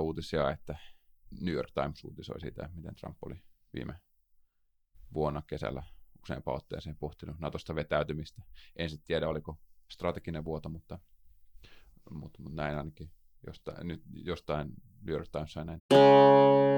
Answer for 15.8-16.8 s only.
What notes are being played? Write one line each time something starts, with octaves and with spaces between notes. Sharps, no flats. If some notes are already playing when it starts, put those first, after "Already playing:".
C#3 G#3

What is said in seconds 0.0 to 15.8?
uutisia, että New York Times uutisoi siitä, miten Trump oli viime vuonna kesällä useampaan otteeseen pohtinut Natosta vetäytymistä. En sitten tiedä, oliko strateginen vuoto, mutta, mutta, mutta näin ainakin jostain, nyt jostain New York Times sai näin